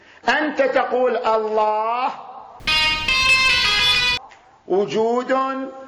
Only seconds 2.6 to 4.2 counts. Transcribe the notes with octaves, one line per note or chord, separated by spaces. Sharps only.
D#4
C5
C5
B4
G#4
B4
B4